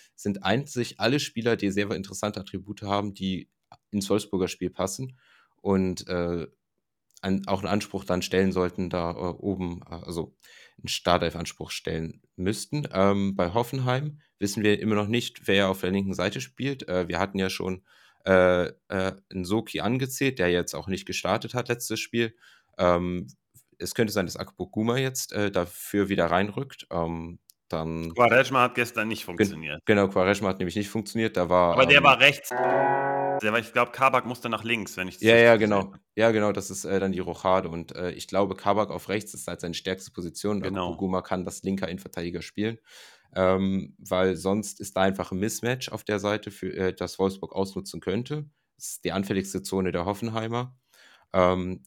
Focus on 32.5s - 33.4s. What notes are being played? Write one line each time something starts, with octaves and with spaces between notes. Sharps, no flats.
B2
C3
F#3
C#3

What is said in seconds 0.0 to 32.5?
sind einzig alle Spieler, die sehr interessante Attribute haben, die ins Wolfsburger Spiel passen und äh, an, auch einen Anspruch dann stellen sollten, da äh, oben, also einen Startelf-Anspruch stellen müssten. Ähm, bei Hoffenheim wissen wir immer noch nicht, wer auf der linken Seite spielt. Äh, wir hatten ja schon äh, äh, Nsoki angezählt, der jetzt auch nicht gestartet hat letztes Spiel. Ähm, es könnte sein, dass Akpoguma jetzt äh, dafür wieder reinrückt. Ähm, dann Quaresma hat gestern nicht funktioniert. Genau, Quaresma hat nämlich nicht funktioniert. Da war, Aber der ähm, war rechts,